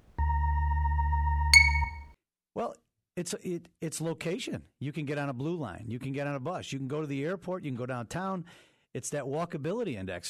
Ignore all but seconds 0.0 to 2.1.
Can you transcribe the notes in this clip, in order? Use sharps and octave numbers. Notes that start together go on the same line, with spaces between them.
D2 A#5
C#7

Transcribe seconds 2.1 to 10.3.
Well, it's it, it's location. You can get on a blue line. You can get on a bus. You can go to the airport. You can go downtown. It's that walkability index.